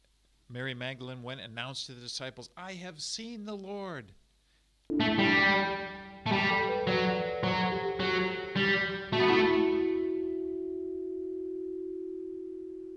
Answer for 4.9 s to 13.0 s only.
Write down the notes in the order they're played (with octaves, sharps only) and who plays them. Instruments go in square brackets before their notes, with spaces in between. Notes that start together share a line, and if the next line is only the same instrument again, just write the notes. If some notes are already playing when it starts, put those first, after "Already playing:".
Already playing: [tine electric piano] D4 E4 A4
[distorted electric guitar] A3
G3
A3
[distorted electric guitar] G3 [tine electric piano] G4
[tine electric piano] A4
B4
[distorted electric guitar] F#3 [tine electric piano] D5
[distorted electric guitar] F#3 [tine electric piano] C5
[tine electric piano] A4
G4
G4
[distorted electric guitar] F#3
G3
[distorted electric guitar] A3 [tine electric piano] F#4
[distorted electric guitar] B3
[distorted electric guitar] A3 [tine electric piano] E4